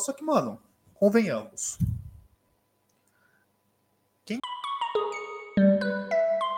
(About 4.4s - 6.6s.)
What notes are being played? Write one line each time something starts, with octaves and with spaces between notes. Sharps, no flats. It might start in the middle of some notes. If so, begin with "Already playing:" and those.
B5
C#6
A#5
G#4
C#7
G3
B4
E5
C6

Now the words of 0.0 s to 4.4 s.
só que, mano, convenhamos, quem